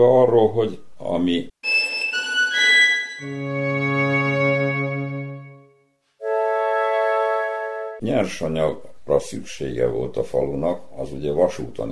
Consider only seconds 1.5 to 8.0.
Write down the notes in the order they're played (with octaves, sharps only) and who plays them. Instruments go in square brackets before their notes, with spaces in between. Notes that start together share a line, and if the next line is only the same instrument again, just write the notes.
[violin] E7
F#6
G#6 B6
[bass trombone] C#3 [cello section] C#5
[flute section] A4 C#5 E5